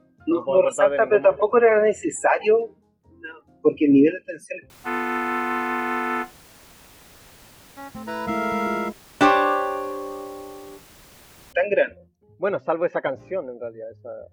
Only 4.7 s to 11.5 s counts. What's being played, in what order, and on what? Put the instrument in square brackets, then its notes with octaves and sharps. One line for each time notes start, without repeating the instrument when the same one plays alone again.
[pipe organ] B3 F4 A4
[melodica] C#4
[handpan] A3 [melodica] C4
[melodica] E4 B4 A#5
[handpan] G#3 A3 E4 [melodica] A#4 E5 F5
[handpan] G#3
F4
[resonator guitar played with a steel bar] D4 G4 C5 C#5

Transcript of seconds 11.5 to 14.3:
tan grande. Bueno, salvo esa canción en realidad, esa,